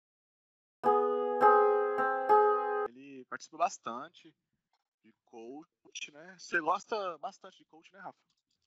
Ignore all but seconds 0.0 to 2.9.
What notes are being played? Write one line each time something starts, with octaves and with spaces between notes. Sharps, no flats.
B3 G#4
C4 G#4
C4
G#4